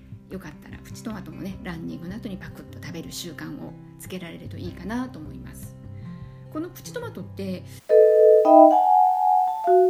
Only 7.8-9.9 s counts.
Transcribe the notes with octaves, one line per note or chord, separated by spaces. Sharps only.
A4 B4 D#5
D#4 D#5 E5 G5 B5
F#5 G#5 A5
A5
F#4 F5